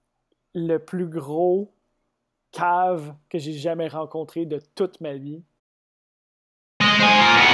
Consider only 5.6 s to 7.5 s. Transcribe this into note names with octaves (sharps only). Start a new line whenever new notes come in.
G#3 D#5
C5 G#5
F4 A#4
F2 B3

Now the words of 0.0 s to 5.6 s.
le plus gros cave que j'ai jamais rencontré de toute ma vie